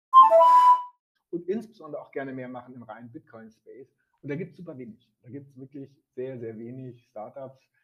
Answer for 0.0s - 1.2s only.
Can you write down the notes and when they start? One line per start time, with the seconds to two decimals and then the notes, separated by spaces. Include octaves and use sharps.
0.13 C6
0.22 A5
0.31 E5
0.39 B5